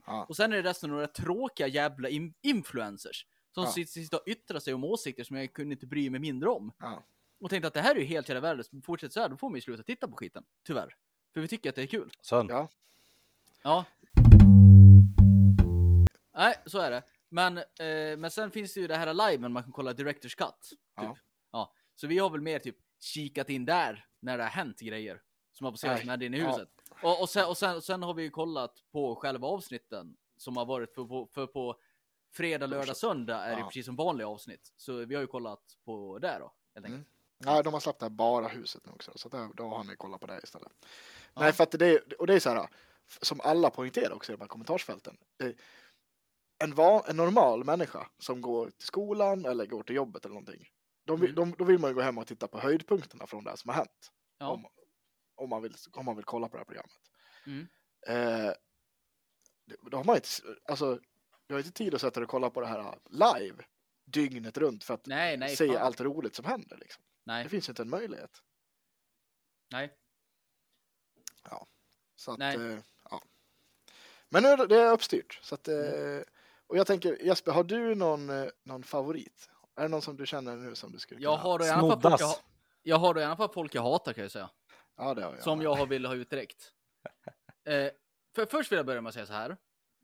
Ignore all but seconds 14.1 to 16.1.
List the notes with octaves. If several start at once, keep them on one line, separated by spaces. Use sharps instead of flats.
C3
A#2
G#2
G2
G2
F2